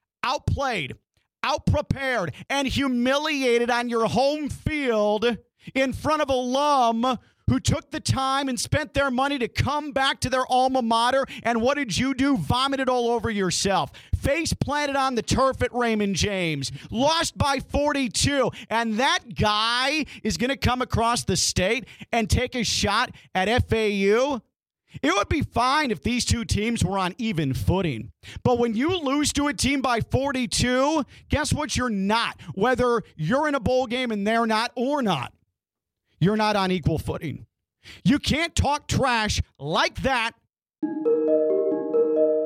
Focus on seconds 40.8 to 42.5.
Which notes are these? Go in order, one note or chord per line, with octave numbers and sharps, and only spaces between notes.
D#4
A#4
D#5
G4
D#4
A#4
D#5